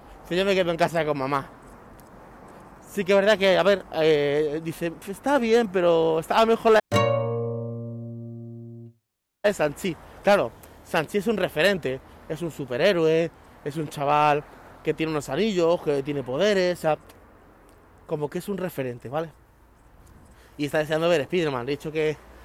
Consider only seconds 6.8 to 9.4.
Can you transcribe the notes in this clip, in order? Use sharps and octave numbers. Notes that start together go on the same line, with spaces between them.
A#2 A#4 C#5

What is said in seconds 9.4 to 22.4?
de Sanchi. Claro, Sanchi es un referente, es un superhéroe, es un chaval que tiene unos anillos, que tiene poderes, o sea, como que es un referente, ¿vale? Y está deseando ver Spider-Man, de hecho que